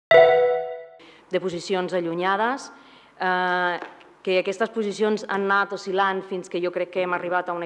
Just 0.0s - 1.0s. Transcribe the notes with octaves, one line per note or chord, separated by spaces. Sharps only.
B4 E5 F#5